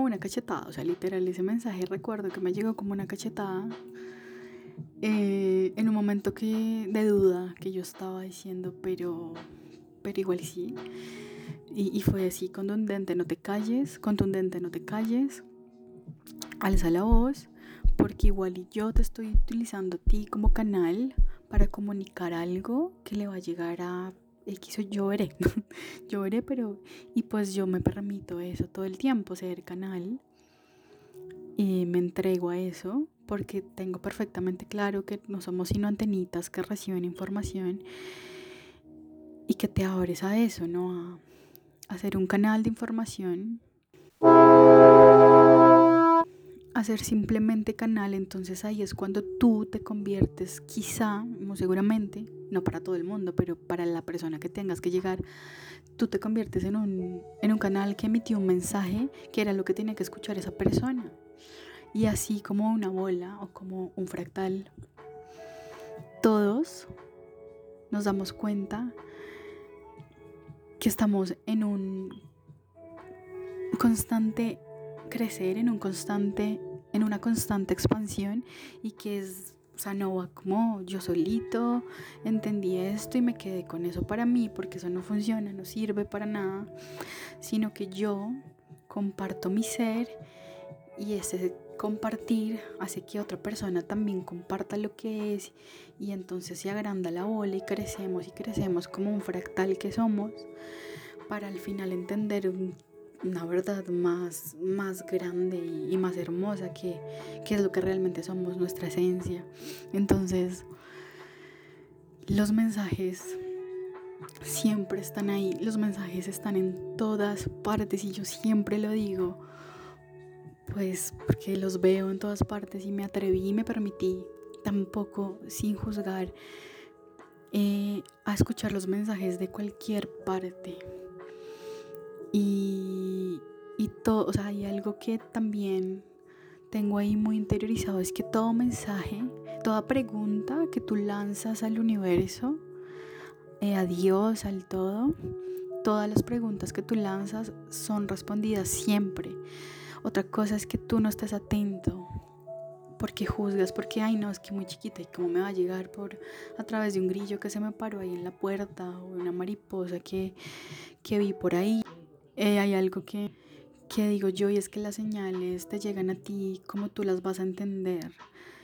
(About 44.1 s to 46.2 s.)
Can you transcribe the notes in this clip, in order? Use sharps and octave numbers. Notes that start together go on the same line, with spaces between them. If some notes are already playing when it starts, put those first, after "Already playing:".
C3 E4 G#4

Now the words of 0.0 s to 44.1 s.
una cachetada, o sea, literal ese mensaje recuerdo que me llegó como una cachetada eh, en un momento que, de duda que yo estaba diciendo, pero pero igual sí. Y, fue así, contundente, no te calles, contundente, no te calles, alza la voz, porque igual yo te estoy utilizando a ti como canal para comunicar algo que le va a llegar a X o yo veré, pero y pues yo me permito eso todo el tiempo, ser canal y me entrego a eso porque tengo perfectamente claro que no somos sino antenitas que reciben información y que te abres a eso, ¿no? A hacer un canal de información,